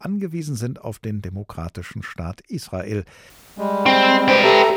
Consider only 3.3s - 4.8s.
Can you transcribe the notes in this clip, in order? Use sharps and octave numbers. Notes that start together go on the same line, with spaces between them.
G3 G#3
C4
B4 C5 G5
G4 A4 E5 A#5